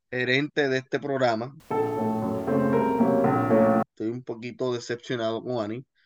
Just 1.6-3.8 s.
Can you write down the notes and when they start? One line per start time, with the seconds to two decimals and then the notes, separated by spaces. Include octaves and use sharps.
1.70 A#1 A4
1.96 A2 A3
2.22 F#2
2.47 C#3 A3 C4
2.73 C2 A#4
2.99 C3 F#3 A#3 C#4
3.24 A#1
3.50 A#2 A3 C#4